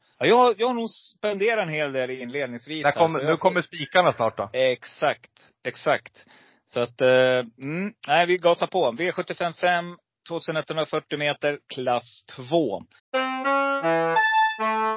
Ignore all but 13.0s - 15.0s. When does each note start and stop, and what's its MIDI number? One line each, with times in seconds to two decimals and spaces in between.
13.14 13.39 60
13.45 13.76 61
13.82 14.15 52
14.16 14.51 81
14.60 14.92 57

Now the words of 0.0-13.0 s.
Ja, jag, jag har nog spenderat en hel del inledningsvis. Här, kommer, så nu jag- kommer spikarna snart då. Exakt, exakt. Så att, eh, mm, nej vi gasar på. V755, 2140 meter, klass 2.